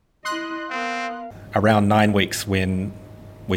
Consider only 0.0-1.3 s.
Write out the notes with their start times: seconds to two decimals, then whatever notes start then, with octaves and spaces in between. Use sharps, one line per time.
0.25 E4 D#5 C6 D#6 F#6
0.70 B3 C4 A#4 F5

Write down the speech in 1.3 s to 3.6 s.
around nine weeks when we